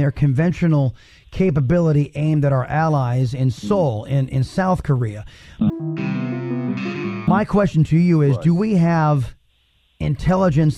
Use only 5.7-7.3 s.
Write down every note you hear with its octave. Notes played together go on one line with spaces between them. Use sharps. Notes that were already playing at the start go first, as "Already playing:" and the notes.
Already playing: E4
D#3
C3 G3
B3
F4
B3
A#2 G3
C3
C#3 F4
D3
A2 G3